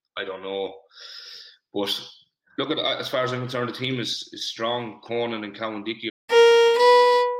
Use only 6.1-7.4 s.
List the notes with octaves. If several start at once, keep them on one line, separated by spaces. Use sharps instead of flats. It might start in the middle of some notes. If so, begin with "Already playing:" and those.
A#4
B4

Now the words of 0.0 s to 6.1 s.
I don't know, but look at as far as I'm concerned, the team is, is strong. Conan and Cowan-Dickie